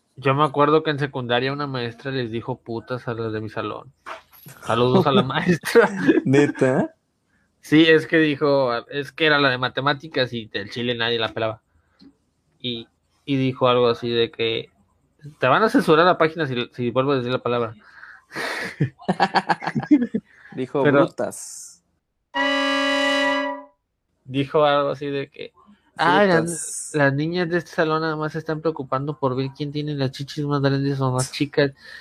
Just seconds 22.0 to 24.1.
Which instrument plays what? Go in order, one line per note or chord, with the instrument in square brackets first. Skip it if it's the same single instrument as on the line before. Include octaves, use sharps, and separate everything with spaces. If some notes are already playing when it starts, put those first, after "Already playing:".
[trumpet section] C#4 D5 B5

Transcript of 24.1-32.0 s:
Dijo algo así de que, ah, las, niñas de este salón nada más se están preocupando por ver quién tiene las chichis más grandes o más chicas.